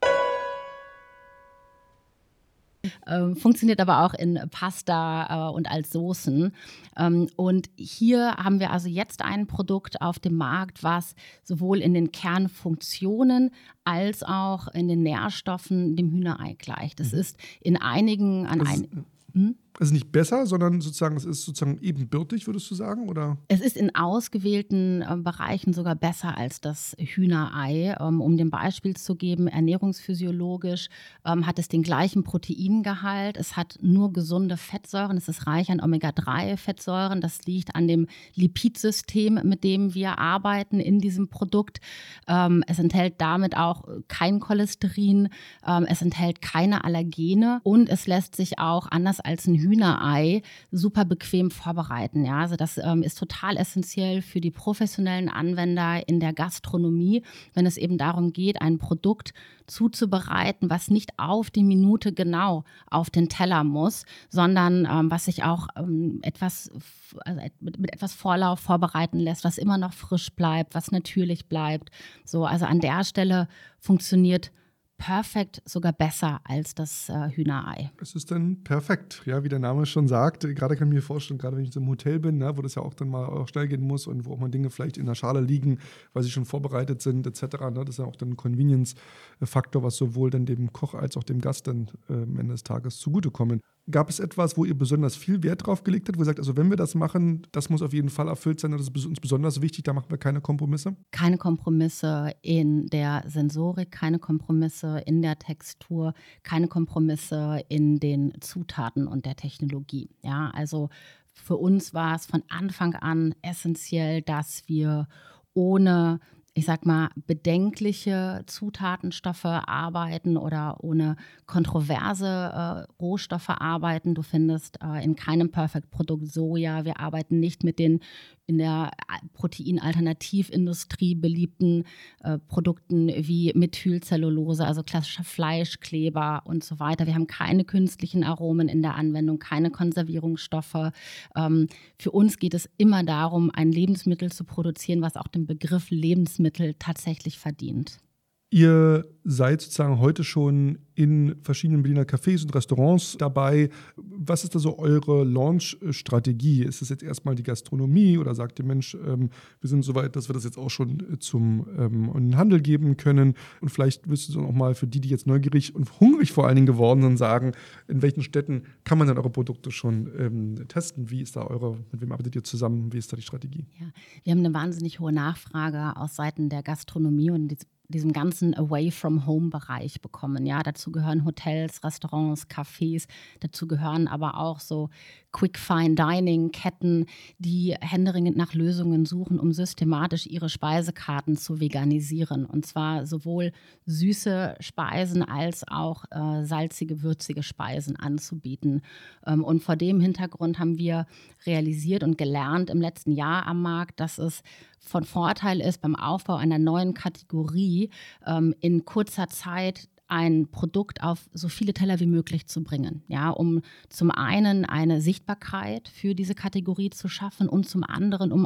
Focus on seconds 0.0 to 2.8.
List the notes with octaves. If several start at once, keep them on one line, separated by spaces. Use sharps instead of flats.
B4 C#5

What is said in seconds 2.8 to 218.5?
Ähm, funktioniert aber auch in Pasta äh, und als Soßen. Ähm, und und hier haben wir also jetzt ein Produkt auf dem Markt, was sowohl in den Kernfunktionen als auch in den Nährstoffen dem Hühnerei gleicht. Das mhm. ist in einigen an ein, hm? Es ist nicht besser, sondern sozusagen, es ist sozusagen ebenbürtig, würdest du sagen? Oder? Es ist in ausgewählten äh, Bereichen sogar besser als das Hühnerei. Ähm, um dem Beispiel zu geben, ernährungsphysiologisch ähm, hat es den gleichen Proteingehalt. Es hat nur gesunde Fettsäuren. Es ist reich an Omega-3-Fettsäuren. Das liegt an dem Lipidsystem, mit dem wir arbeiten in diesem Produkt. Ähm, es enthält damit auch kein Cholesterin. Ähm, es enthält keine Allergene und es lässt sich auch anders als ein Hühnerei super bequem vorbereiten. Ja, also das ähm, ist total essentiell für die professionellen Anwender in der Gastronomie, wenn es eben darum geht, ein Produkt zuzubereiten, was nicht auf die Minute genau auf den Teller muss, sondern ähm, was sich auch ähm, etwas also mit, mit etwas Vorlauf vorbereiten lässt, was immer noch frisch bleibt, was natürlich bleibt. So, also an der Stelle funktioniert perfekt, sogar besser als das äh, Hühnerei. Es ist dann perfekt, ja, wie der Name schon sagt. Gerade kann ich mir vorstellen, gerade wenn ich im Hotel bin, ne, wo das ja auch dann mal auch schnell gehen muss und wo auch mal Dinge vielleicht in der Schale liegen, weil sie schon vorbereitet sind, etc. Ne, das ist ja auch dann ein Convenience-Faktor, was sowohl dann dem Koch als auch dem Gast dann äh, am Ende des Tages zugutekommen. Gab es etwas, wo ihr besonders viel Wert drauf gelegt habt, wo ihr sagt, also wenn wir das machen, das muss auf jeden Fall erfüllt sein, das ist uns besonders wichtig, da machen wir keine Kompromisse? Keine Kompromisse in der Sensorik, keine Kompromisse in der Textur, keine Kompromisse in den Zutaten und der Technologie. Ja, also für uns war es von Anfang an essentiell, dass wir ohne ich sag mal, bedenkliche Zutatenstoffe arbeiten oder ohne kontroverse äh, Rohstoffe arbeiten. Du findest äh, in keinem Perfect-Produkt Soja. Wir arbeiten nicht mit den in der Proteinalternativindustrie beliebten äh, Produkten wie Methylcellulose, also klassischer Fleischkleber und so weiter. Wir haben keine künstlichen Aromen in der Anwendung, keine Konservierungsstoffe. Ähm, für uns geht es immer darum, ein Lebensmittel zu produzieren, was auch den Begriff Lebensmittel tatsächlich verdient. Ihr seid sozusagen heute schon in verschiedenen Berliner Cafés und Restaurants dabei. Was ist da so eure Launch-Strategie? Ist es jetzt erstmal die Gastronomie oder sagt ihr, Mensch, ähm, wir sind so weit, dass wir das jetzt auch schon zum ähm, Handel geben können? Und vielleicht müsstest du auch mal für die, die jetzt neugierig und hungrig vor allen Dingen geworden sind, sagen, in welchen Städten kann man denn eure Produkte schon ähm, testen? Wie ist da eure, mit wem arbeitet ihr zusammen? Wie ist da die Strategie? Ja, wir haben eine wahnsinnig hohe Nachfrage aus Seiten der Gastronomie und diesem ganzen Away-from-Home-Bereich bekommen. Ja, dazu gehören Hotels, Restaurants, Cafés, dazu gehören aber auch so Quick Fine Dining Ketten, die händeringend nach Lösungen suchen, um systematisch ihre Speisekarten zu veganisieren. Und zwar sowohl süße Speisen als auch äh, salzige, würzige Speisen anzubieten. Ähm, und vor dem Hintergrund haben wir realisiert und gelernt im letzten Jahr am Markt, dass es von Vorteil ist beim Aufbau einer neuen Kategorie ähm, in kurzer Zeit ein Produkt auf so viele Teller wie möglich zu bringen. Ja, um zum einen eine Sichtbarkeit für diese Kategorie zu schaffen und zum anderen, um